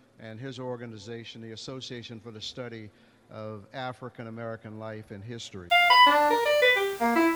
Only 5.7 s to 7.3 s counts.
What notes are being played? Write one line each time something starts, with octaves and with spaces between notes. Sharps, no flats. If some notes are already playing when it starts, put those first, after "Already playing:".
F5
B5
D4
A#4
D5
B4
G4
A#3
E4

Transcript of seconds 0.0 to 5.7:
and his organization, the Association for the Study of African American Life and History.